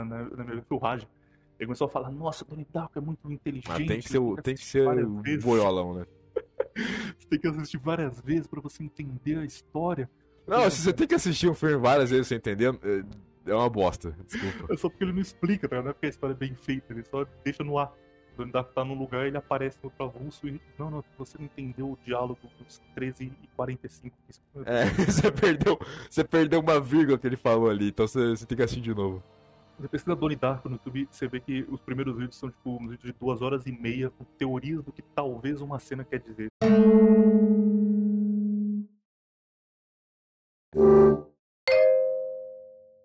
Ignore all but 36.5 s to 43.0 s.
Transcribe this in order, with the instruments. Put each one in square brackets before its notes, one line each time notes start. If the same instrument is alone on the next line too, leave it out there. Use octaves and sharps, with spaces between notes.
[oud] G#3 A3
[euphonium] D2 [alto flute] G4
[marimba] C5 D#5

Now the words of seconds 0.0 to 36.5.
na, na minha o Raj. Ele começou a falar: Nossa, Doni Darko é muito inteligente. Mas tem que ser, o- tem que ser o boiolão, né? Você tem que assistir várias vezes pra você entender a história. Não, se você tem que assistir um filme várias vezes sem entender, é- é uma bosta. Desculpa. É só porque ele não explica, tá? Não é porque a história é bem feita, ele só deixa no ar. O Donnie Darko tá num lugar, ele aparece no avulso e. Não, não, você não entendeu o diálogo dos 13 e 45. Isso- É, você perdeu, você perdeu uma vírgula que ele falou ali, então você, você tem que assistir de novo. Você pesquisa Donnie Darko no YouTube, você vê que os primeiros vídeos são tipo uns vídeos de duas horas e meia com teorias do que talvez uma cena quer dizer.